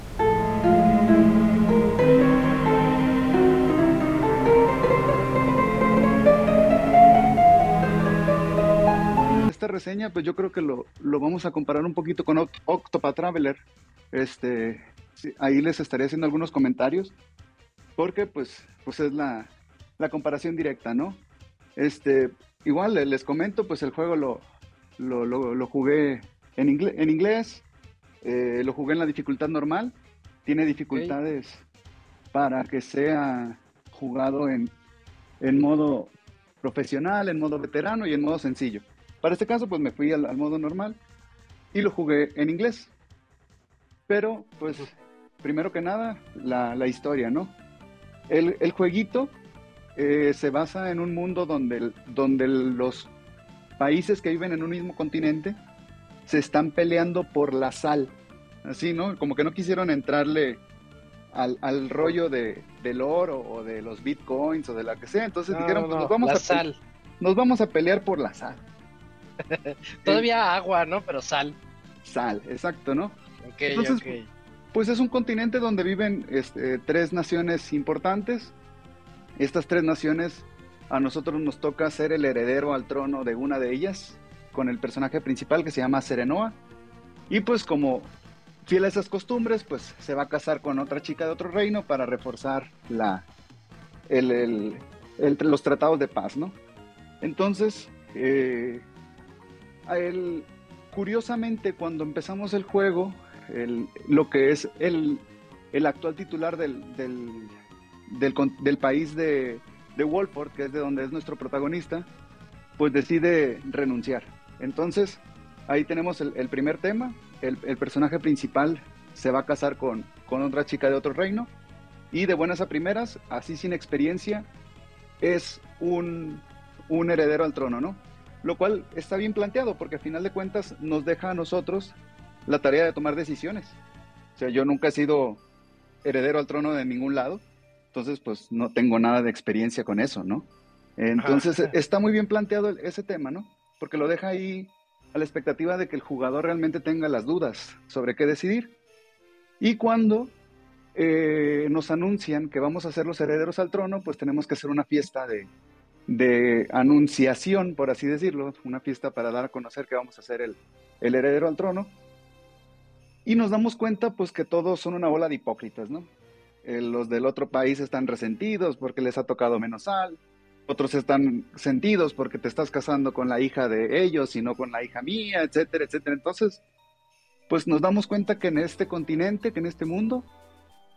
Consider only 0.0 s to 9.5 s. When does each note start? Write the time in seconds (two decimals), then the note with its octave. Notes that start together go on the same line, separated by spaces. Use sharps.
0.19 A2 F3 G#3 A4
0.64 F4
1.08 E4
1.69 A#4
1.98 D#3 G3 C4 B4
2.21 C#5
2.43 C#5
2.66 A4
3.33 F#4
3.69 D#4
3.78 C3 D#3 G3 C4 E4
4.00 D#4
4.23 A4
4.46 A#4
4.68 C5
4.83 B4
4.90 C5
5.08 C#5
5.13 C5
5.35 C5
5.48 B4
5.58 C#3 F3 A3 C5
5.81 C5
5.97 C5
6.03 C#5
6.26 D5
6.47 D#5
6.70 E5
6.87 E5
6.93 F5
7.15 F#5
7.37 G2 E3 G#3 F5
7.60 F#5
7.82 C5
7.99 D5
8.05 C#5
8.28 D5
8.57 D#5
8.87 G#5
9.17 C3 F3 A3 C#4 A5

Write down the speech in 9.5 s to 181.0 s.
esta reseña, pues yo creo que lo, lo vamos a comparar un poquito con Oct- Octopath Traveler. Este, sí, ahí les estaré haciendo algunos comentarios, porque pues, pues es la, la comparación directa, ¿no? Este, igual le- les comento, pues el juego lo, lo, lo- lo jugué en, ingle- en inglés, eh, lo jugué en la dificultad normal, tiene dificultades para que sea jugado en, en modo profesional, en modo veterano y en modo sencillo. Para este caso, pues me fui al, al modo normal y lo jugué en inglés. Pero, pues, primero que nada, la, la historia, ¿no? El, el jueguito eh, se basa en un mundo donde, donde los países que viven en un mismo continente se están peleando por la sal. Así, ¿no? Como que no quisieron entrarle al, al rollo de, del oro o de los bitcoins o de la que sea. Entonces No, dijeron, no, pues no, nos vamos, a sal. nos vamos a pelear por la sal. Todavía agua, ¿no? Pero sal. Sal, exacto, ¿no? Ok, Entonces, ok. Pues es un continente donde viven este, tres naciones importantes. Estas tres naciones, a nosotros nos toca ser el heredero al trono de una de ellas, con el personaje principal que se llama Serenoa. Y pues como fiel a esas costumbres, pues se va a casar con otra chica de otro reino para reforzar la, los tratados de paz, ¿no? Entonces, eh, curiosamente, cuando empezamos el juego, lo que es el, actual titular del, del, país de, de Wolford, que es de donde es nuestro protagonista, pues decide renunciar. Entonces, ahí tenemos el primer tema. El, el personaje principal se va a casar con, con otra chica de otro reino. Y de buenas a primeras, así sin experiencia, es un, un heredero al trono, ¿no? Lo cual está bien planteado porque a final de cuentas nos deja a nosotros la tarea de tomar decisiones. O sea, yo nunca he sido heredero al trono de ningún lado, entonces pues no tengo nada de experiencia con eso, ¿no? Entonces Ajá. está muy bien planteado ese tema, ¿no? Porque lo deja ahí a la expectativa de que el jugador realmente tenga las dudas sobre qué decidir. Y cuando eh, nos anuncian que vamos a ser los herederos al trono, pues tenemos que hacer una fiesta de, de anunciación, por así decirlo, una fiesta para dar a conocer que vamos a ser el, el heredero al trono. Y nos damos cuenta pues que todos son una bola de hipócritas, ¿no? Eh, los del otro país están resentidos porque les ha tocado menos sal, otros están sentidos porque te estás casando con la hija de ellos y no con la hija mía, etcétera, etcétera. Entonces, pues nos damos cuenta que en este continente, que en este mundo,